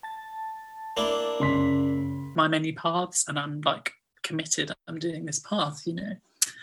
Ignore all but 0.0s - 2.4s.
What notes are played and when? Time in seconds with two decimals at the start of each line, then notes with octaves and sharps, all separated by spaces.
0.03 A5 A6
0.97 A#3 D4 E4
1.40 F#2 C#3 C#4 C6 B6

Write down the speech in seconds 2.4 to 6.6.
my many paths and i'm like committed i'm doing this path you know.